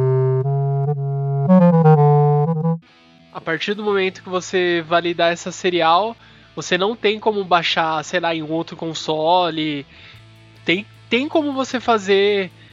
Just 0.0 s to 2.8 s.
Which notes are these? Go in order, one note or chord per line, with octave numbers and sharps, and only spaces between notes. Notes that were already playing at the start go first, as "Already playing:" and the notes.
Already playing: C3
C#3
D3
C#3
F#3
F3
E3
D#3
D3
E3
D#3
E3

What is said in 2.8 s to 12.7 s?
A partir do momento que você validar essa serial, você não tem como baixar, sei lá, em um outro console. Tem, tem como você fazer